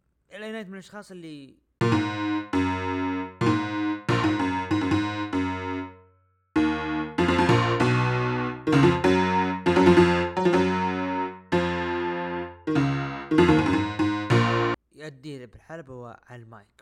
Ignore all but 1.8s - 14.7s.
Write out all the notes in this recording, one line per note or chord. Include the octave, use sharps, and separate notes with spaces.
A#2
G#2
F#2
A#2
G#2
A#1 A#2
G#2
F#2
G#2
F#2
G#2
F#2
D#2 D#3
F2 F3
F2 F3
F2 F3
A#1 A#2
B1 B2
D#3
C#2 C#3
F2 F3
F#2 F#3
F2 F3
F#2 F#3
F2 F3
F2 F3
F#3
F3
F#2 F#3
F2 F3
D#3
C#2 C#3
D#3
F2 F3
D#2 D#3
G#2
F#2
G#2
G#2
A#1 A#2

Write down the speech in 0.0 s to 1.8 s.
ال اي نايت من الأشخاص اللي